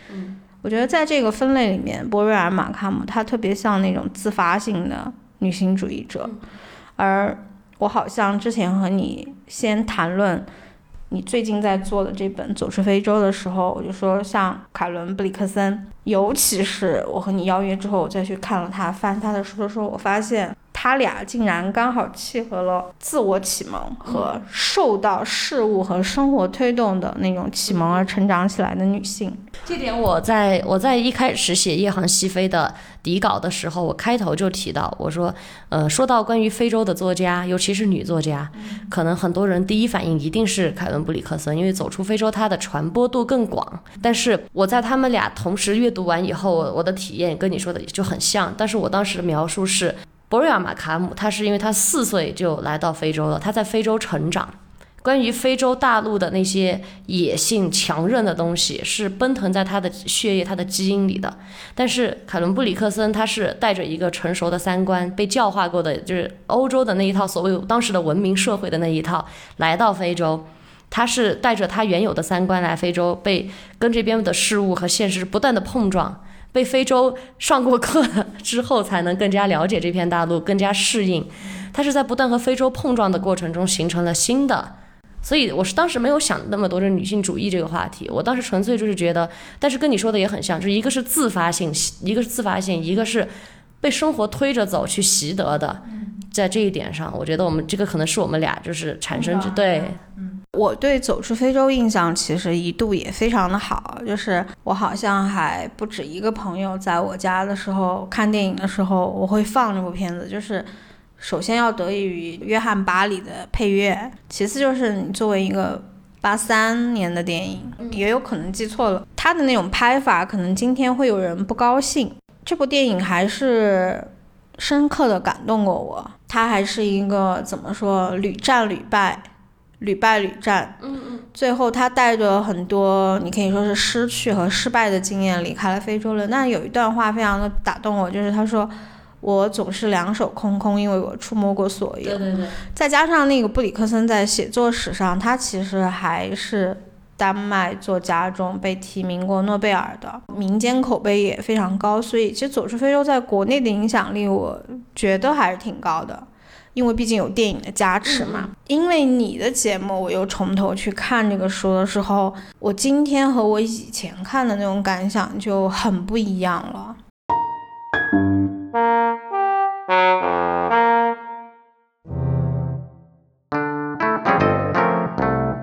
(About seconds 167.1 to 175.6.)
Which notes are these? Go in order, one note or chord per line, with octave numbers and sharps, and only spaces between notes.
A#5
G#6
G2
A#3
G4
F#3
F2
A#3
E2 C3
D3 D4
A3 E4
F3 G3 C4 C#4 G#4
G1 C4 A4 D#5
F3 A3 C4 C#4 A#4
C2 A3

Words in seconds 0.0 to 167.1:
嗯，我觉得在这个分类里面，波瑞尔马卡姆他特别像那种自发性的女性主义者，而我好像之前和你先谈论。你最近在做的这本《走出非洲》的时候，我就说像凯伦·布里克森，尤其是我和你邀约之后，我再去看了他翻他的书的时候，我发现。他俩竟然刚好契合了自我启蒙和受到事物和生活推动的那种启蒙而成长起来的女性。这点我在我在一开始写《夜航西飞》的底稿的时候，我开头就提到，我说，呃，说到关于非洲的作家，尤其是女作家，可能很多人第一反应一定是凯伦布里克森，因为走出非洲，它的传播度更广。但是我在他们俩同时阅读完以后，我的体验跟你说的就很像。但是我当时的描述是。博瑞亚马卡姆，他是因为他四岁就来到非洲了，他在非洲成长。关于非洲大陆的那些野性、强韧的东西，是奔腾在他的血液、他的基因里的。但是凯伦布里克森，他是带着一个成熟的三观，被教化过的，就是欧洲的那一套所谓当时的文明社会的那一套，来到非洲，他是带着他原有的三观来非洲，被跟这边的事物和现实不断的碰撞。被非洲上过课之后，才能更加了解这片大陆，更加适应。它是在不断和非洲碰撞的过程中形成了新的。所以我是当时没有想那么多的女性主义这个话题，我当时纯粹就是觉得，但是跟你说的也很像，就是一个是自发性，一个是自发性，一个是被生活推着走去习得的。在这一点上，我觉得我们这个可能是我们俩就是产生对。我对走出非洲印象其实一度也非常的好，就是我好像还不止一个朋友在我家的时候看电影的时候，我会放这部片子。就是首先要得益于约翰巴里的配乐，其次就是你作为一个八三年的电影，也有可能记错了，他的那种拍法可能今天会有人不高兴。这部电影还是深刻的感动过我，它还是一个怎么说屡战屡败。屡败屡战，嗯嗯，最后他带着很多你可以说是失去和失败的经验离开了非洲了。那有一段话非常的打动我，就是他说：“我总是两手空空，因为我触摸过所有。”对对对。再加上那个布里克森在写作史上，他其实还是丹麦作家中被提名过诺贝尔的，民间口碑也非常高。所以其实走出非洲在国内的影响力，我觉得还是挺高的。因为毕竟有电影的加持嘛。因为你的节目，我又从头去看这个书的时候，我今天和我以前看的那种感想就很不一样了。